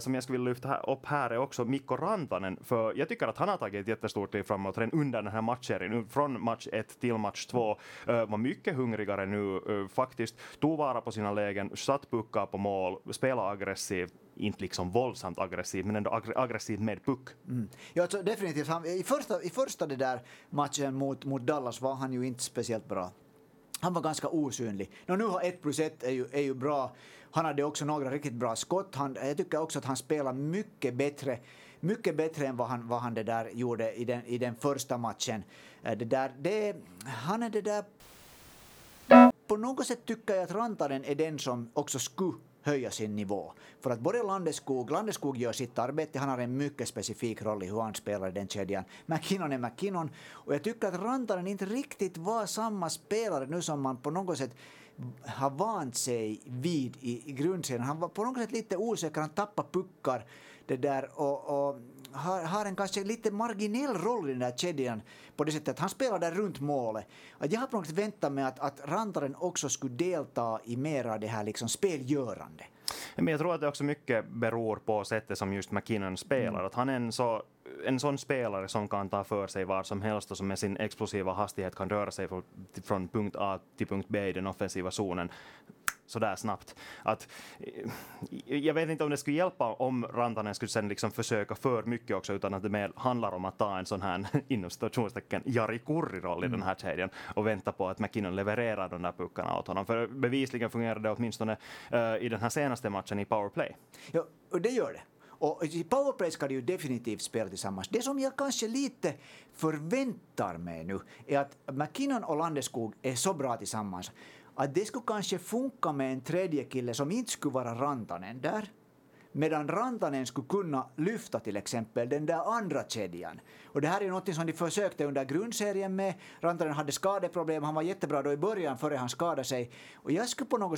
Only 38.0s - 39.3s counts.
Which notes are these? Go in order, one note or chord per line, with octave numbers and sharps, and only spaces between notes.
B3 C#5 E5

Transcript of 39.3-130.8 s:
på något sätt tycker jag att Rantanen är den som också skulle höja sin nivå. För att både Landeskog, Landeskog gör sitt arbete, han har en mycket specifik roll i hur han spelar i den kedjan. McKinnon är McKinnon och jag tycker att Rantanen inte riktigt var samma spelare nu som man på något sätt har vant sig vid i, i grundserien. Han var på något sätt lite osäker, han tappade puckar det där och, och har, har en kanske lite marginell roll i den där kedjan på det sättet att han spelar där runt målet. Att jag har på något sätt väntat mig att, att Rantaren också skulle delta i mer av det här liksom spelgörande. Men jag tror att det också mycket beror på sättet som just McKinnon spelar. Mm. Att han är en, så, en sån spelare som kan ta för sig var som helst och som med sin explosiva hastighet kan röra sig från, från punkt A till punkt B i den offensiva zonen sådär snabbt. Att, eh, jag vet inte om det skulle hjälpa om Rantanen skulle sen liksom försöka för mycket också, utan att det mer handlar om att ta en sån här, inom situationstecken, Jari Kurri-roll i mm. den här kedjan och vänta på att McKinnon levererar de där puckarna åt honom. För bevisligen fungerar det åtminstone uh, i den här senaste matchen i powerplay. Ja, och det gör det. Och i powerplay ska de ju definitivt spela tillsammans. Det som jag kanske lite förväntar mig nu är att McKinnon och Landeskog är så bra tillsammans att det skulle kanske funka med en tredje kille som inte skulle vara Rantanen där medan Rantanen skulle kunna lyfta till exempel den där andra kedjan. Och det här är ju något som de försökte under grundserien med. Rantanen hade skadeproblem, han var jättebra då i början före han skadade sig. Och jag skulle på något